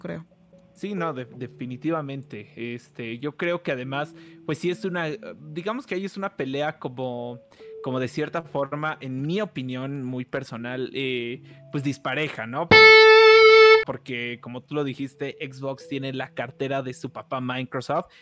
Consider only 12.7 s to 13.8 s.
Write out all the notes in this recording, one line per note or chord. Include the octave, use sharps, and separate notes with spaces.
A4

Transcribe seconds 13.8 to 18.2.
Porque como tú lo dijiste, Xbox tiene la cartera de su papá Microsoft,